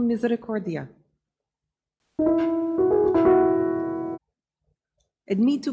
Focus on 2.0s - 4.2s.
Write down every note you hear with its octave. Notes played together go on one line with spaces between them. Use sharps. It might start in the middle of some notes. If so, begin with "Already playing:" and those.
D#4
E4
F#4
G#4
F#4
E4
F#4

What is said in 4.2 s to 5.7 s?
Admito